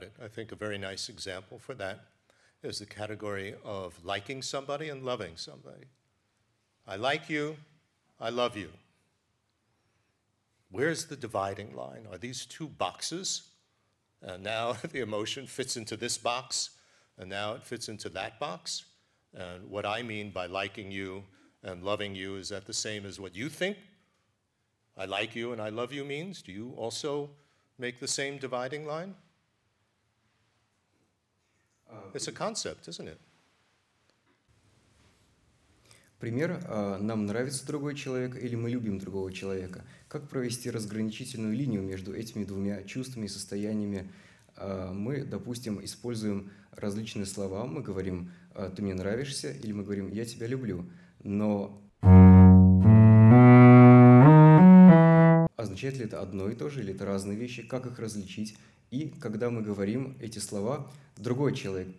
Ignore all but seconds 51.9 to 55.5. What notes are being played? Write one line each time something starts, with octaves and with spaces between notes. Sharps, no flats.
F#2
A2
B2
D#3
F#3
E3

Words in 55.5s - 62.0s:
означает ли это одно и то же или это разные вещи? Как их различить? И когда мы говорим эти слова, другой человек